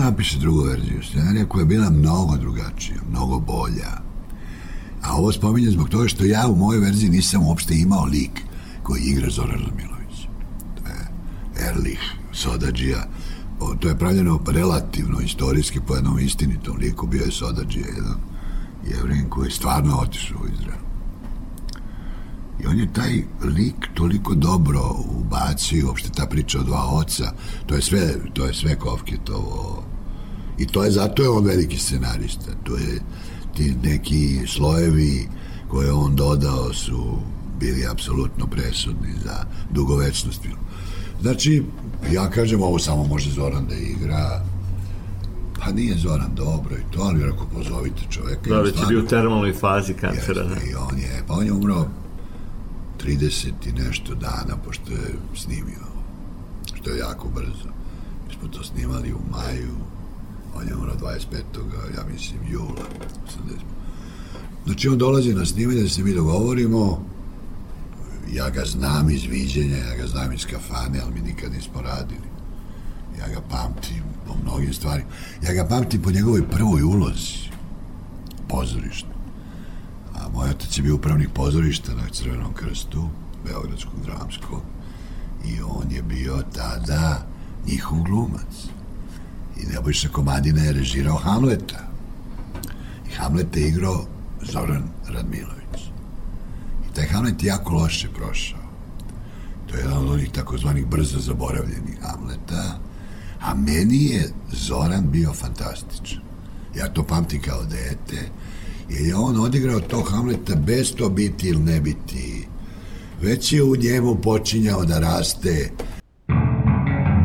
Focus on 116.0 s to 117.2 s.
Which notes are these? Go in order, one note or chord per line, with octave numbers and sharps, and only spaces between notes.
F1 D2 A#2 D3
G1 C2 F#2
F#1 C#3
F2 G#2 E3 F#3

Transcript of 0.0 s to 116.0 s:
napiše drugu verziju scenarija koja je bila mnogo drugačija, mnogo bolja. A ovo spominjem zbog toga što ja u mojoj verziji nisam uopšte imao lik koji igra Zoran Radmilović. To je Erlich, Sodadžija. O, to je pravljeno relativno istorijski po jednom istinitom liku. Bio je Sodadžija, jedan jevrin koji je stvarno otišao u Izrael. I on je taj lik toliko dobro ubacio, uopšte ta priča o dva oca, to je sve, to je sve Kovketovo. I to je zato je on veliki scenarista. To je ti neki slojevi koje je on dodao su bili apsolutno presudni za dugovečnost filma. Znači, ja kažem, ovo samo može Zoran da igra, pa nije Zoran dobro i to, ali ako pozovite čoveka... Da, već je bio u termalnoj fazi kancera. Da. Jeste, I on je, pa on je umro 30 i nešto dana pošto je snimio što je jako brzo. Mi smo to snimali u maju, on je umro 25. ja mislim jula 80. Znači on dolazi na snimanje da se mi dogovorimo, ja ga znam iz viđenja, ja ga znam iz kafane, ali mi nikad nismo radili. Ja ga pamtim po mnogim stvarima. Ja ga pamtim po njegovoj prvoj ulozi, pozorišta. A moj otac je bio upravnik pozorišta na Crvenom krstu, Beogradskog dramskog, i on je bio tada njihov glumac. I Nebojša Komadina je režirao Hamleta. I Hamleta je igrao Zoran Radmilović. I taj Hamlet je jako loše prošao. To je jedan od onih takozvanih brzo zaboravljenih Hamleta, a meni je Zoran bio fantastičan. Ja to pamtim kao dete, jer je on odigrao to Hamleta bez to biti ili ne biti. Već je u njemu počinjao da raste